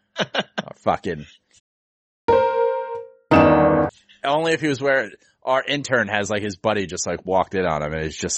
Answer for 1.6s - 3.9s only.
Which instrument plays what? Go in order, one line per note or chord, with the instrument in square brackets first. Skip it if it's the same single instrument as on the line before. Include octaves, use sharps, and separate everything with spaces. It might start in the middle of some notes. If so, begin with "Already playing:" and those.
[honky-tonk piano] A#4 C5
[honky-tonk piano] G1 E2 E7 [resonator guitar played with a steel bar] D#3 C#4 D5